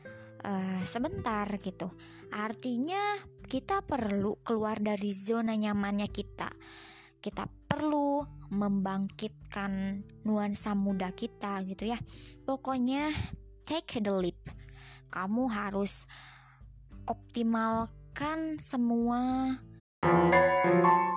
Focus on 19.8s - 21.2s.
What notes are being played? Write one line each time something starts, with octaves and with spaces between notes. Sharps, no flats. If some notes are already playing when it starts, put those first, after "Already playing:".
E2 F3
C#5 F#5 B5 A6 C7 C#7
F3 F#3
A5 C6 C#6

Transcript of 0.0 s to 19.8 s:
uh, sebentar gitu. Artinya kita perlu keluar dari zona nyamannya kita. Kita perlu membangkitkan nuansa muda kita gitu ya. Pokoknya take the leap. Kamu harus optimalkan semua